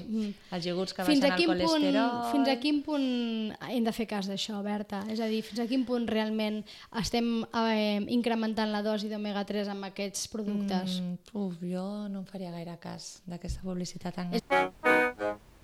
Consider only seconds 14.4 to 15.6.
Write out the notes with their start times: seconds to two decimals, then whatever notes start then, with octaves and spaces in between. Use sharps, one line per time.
14.51 F#2 D#3 F#3 C#4
14.85 F#2 D#3 G#3 B3 D#4
15.19 G#2 G#3